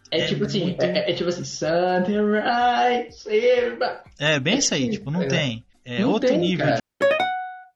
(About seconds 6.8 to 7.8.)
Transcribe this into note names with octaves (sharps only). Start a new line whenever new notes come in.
C#5
D#5
F#5